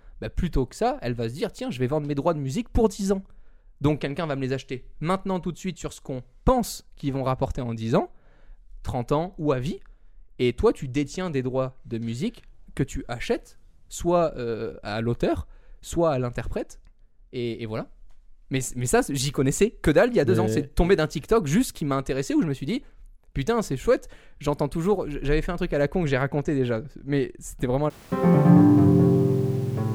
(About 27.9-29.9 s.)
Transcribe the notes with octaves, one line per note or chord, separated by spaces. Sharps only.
G3 C4
F3 A3
D3 G3
C3 F3
A2
G2
A2
A2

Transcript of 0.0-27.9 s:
Bah, plutôt que ça, elle va se dire tiens, je vais vendre mes droits de musique pour 10 ans. Donc quelqu'un va me les acheter maintenant tout de suite sur ce qu'on pense qu'ils vont rapporter en 10 ans, 30 ans ou à vie. Et toi, tu détiens des droits de musique que tu achètes, soit euh, à l'auteur, soit à l'interprète. Et, et voilà. Mais, mais ça, j'y connaissais que dalle il y a deux Mais- ans. C'est tombé d'un TikTok juste qui m'a intéressé où je me suis dit putain, c'est chouette. J'entends toujours. J'avais fait un truc à la con que j'ai raconté déjà, mais c'était vraiment à